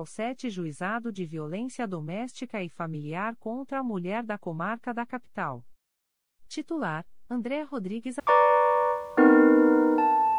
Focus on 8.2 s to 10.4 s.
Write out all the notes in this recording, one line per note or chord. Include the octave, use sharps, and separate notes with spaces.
B4 D5 A#5 C#6 D6
B3 C4 D#4 A#4 B4
A5